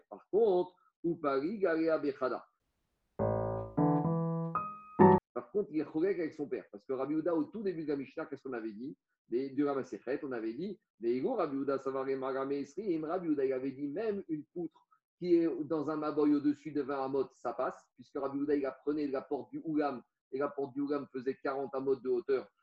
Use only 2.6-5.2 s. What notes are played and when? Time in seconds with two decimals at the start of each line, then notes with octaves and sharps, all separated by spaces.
3.19 A1
3.77 D3 E3
4.04 E3
4.55 D#6
4.99 G2 E3 F#3 F#4 A5 A#5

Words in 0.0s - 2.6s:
Par contre, ou Paris, Galea Bechada.